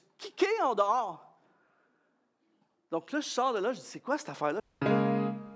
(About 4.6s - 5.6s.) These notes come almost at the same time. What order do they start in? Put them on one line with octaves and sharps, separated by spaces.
C#3 G#3 A#3